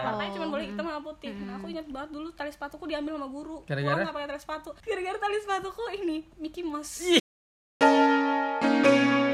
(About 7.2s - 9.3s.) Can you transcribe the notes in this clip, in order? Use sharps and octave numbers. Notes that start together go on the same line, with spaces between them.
C#4 A#4 D#5 A5
A#3 C#4 D#4
B2 C#4 C#5 D#7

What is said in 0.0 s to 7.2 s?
Warnanya cuma boleh hitam sama putih. Nah, aku ingat banget dulu tali sepatuku diambil sama guru. Gara-gara? Nggak pakai tali sepatu. Gara-gara tali sepatuku ini Mickey Mouse.